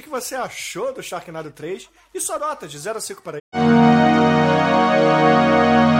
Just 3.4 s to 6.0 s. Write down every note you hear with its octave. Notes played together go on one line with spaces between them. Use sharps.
F#2 D#3 A#3 D#4 F#5
D#5
D#5
C#5
C#5